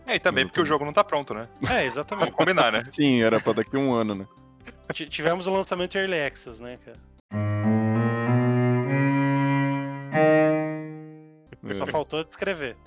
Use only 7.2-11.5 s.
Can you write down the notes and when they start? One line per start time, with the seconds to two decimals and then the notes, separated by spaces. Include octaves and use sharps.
7.32 G#2
7.63 A2
7.95 A#2
8.26 B2
8.88 C#3
10.13 D#3